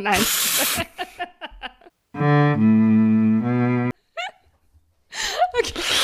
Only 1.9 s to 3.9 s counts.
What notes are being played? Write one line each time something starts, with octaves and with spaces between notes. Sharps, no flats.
D3
A2
B2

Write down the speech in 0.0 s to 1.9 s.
Nein.